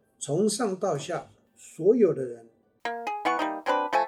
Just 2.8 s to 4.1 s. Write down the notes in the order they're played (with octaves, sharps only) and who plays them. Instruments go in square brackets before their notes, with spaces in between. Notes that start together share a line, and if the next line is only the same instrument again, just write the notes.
[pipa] A#3
G#4
E3 B3 F#5 C#6
G3 A#3 D#4
F#3 C4 D4 B4
F3 A3 A4 G#5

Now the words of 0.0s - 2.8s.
从上到下，所有的人，